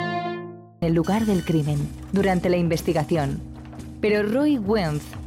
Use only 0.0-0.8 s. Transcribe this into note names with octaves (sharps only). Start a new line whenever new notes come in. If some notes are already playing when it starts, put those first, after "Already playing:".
Already playing: A2 E3 F4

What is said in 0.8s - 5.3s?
el lugar del crimen durante la investigación. Pero Roy Wenz,